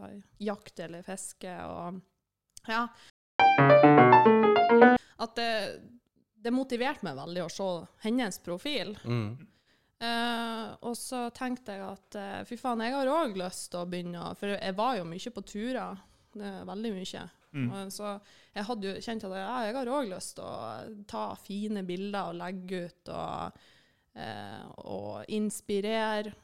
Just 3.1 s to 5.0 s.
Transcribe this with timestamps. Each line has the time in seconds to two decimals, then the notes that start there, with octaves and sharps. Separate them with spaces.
3.39 G5
3.58 C#3
3.70 D5
3.83 D3
3.98 B2
4.12 A5
4.25 A3
4.43 G#4
4.56 F5
4.69 A#3
4.82 B3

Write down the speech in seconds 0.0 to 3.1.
jakt eller fiske. Og ja,